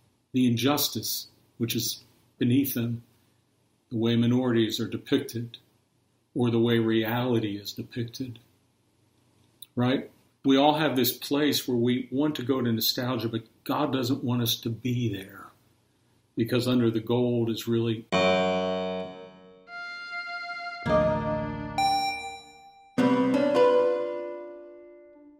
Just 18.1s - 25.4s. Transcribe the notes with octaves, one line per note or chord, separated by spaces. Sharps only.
F#2
F5
A1 D2 F3 A#3 D4 D#5
G5
C2 G3 B3 C4
C#4 D4
F4 B4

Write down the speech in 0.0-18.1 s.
the injustice which is beneath them, the way minorities are depicted, or the way reality is depicted. Right? We all have this place where we want to go to nostalgia, but God doesn't want us to be there because under the gold is really